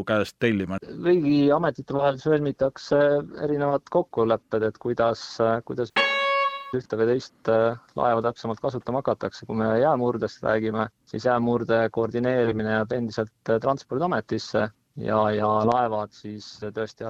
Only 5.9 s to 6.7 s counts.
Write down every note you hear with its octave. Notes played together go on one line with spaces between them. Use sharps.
C#5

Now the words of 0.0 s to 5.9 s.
käest tellima? riigiametite vahel sõlmitakse erinevad kokkulepped, et kuidas, kuidas